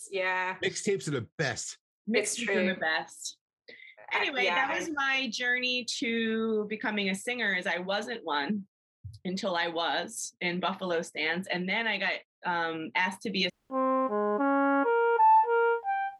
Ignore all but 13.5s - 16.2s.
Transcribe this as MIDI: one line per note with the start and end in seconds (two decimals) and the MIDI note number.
13.72 14.07 60
14.09 14.35 56
14.39 14.83 61
14.85 15.16 70
15.18 15.41 81
15.46 15.76 70
15.85 16.08 79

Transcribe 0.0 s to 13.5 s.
Yeah, mixtapes are the best. Mixtapes are the best anyway, yeah. that was my journey to becoming a singer. As I wasn't one until I was in Buffalo Stance, and then I got um, asked to be a